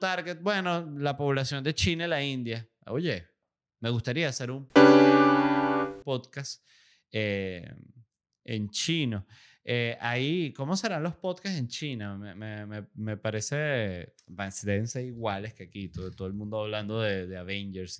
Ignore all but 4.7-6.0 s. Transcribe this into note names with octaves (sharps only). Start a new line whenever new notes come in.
C#3 C#4 D4 G4 B4